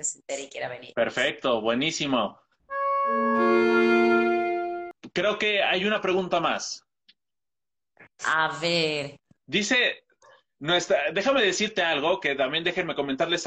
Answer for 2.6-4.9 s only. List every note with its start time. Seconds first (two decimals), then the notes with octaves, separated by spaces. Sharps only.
2.71 C#5
3.07 A#3 A4
3.38 F4
3.72 F5
4.10 F5